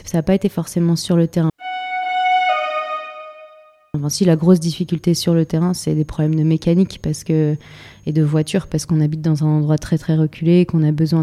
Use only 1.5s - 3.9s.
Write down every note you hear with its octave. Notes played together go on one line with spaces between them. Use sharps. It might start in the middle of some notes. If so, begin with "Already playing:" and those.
F#5
F#5
D#5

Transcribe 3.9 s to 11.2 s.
Enfin, si la grosse difficulté sur le terrain, c'est des problèmes de mécanique parce que, et de voiture, parce qu'on habite dans un endroit très très reculé, qu'on a besoin